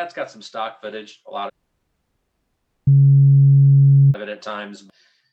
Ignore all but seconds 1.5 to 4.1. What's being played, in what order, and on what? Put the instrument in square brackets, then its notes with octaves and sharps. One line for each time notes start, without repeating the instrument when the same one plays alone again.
[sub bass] C#3